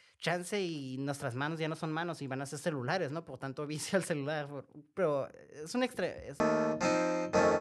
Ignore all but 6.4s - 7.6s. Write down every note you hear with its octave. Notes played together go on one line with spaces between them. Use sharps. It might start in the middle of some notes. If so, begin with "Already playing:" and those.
Already playing: D#2 D#3 A3
F3 C4 D#4
F2 D#3 A3 C#4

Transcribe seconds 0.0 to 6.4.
chance y nuestras manos ya no son manos y van a ser celulares, ¿no? Por tanto, vicio al celular. Pero es un extremo,